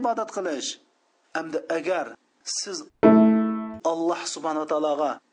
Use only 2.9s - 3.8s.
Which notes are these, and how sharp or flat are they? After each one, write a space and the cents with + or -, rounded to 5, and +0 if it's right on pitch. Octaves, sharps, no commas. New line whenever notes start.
A3 +0 E4 -15